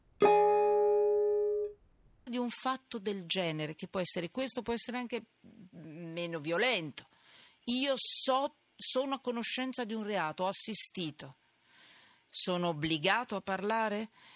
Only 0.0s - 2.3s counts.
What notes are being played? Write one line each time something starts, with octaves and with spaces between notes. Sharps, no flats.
G#4 D5 G#5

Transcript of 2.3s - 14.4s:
di un fatto del genere, che può essere questo, può essere anche meno violento. Io so, sono a conoscenza di un reato, ho assistito. Sono obbligato a parlare?